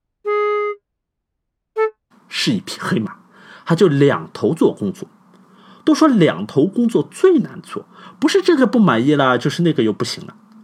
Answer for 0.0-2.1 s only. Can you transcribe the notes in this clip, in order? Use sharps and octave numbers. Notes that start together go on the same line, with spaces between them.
G#4
A4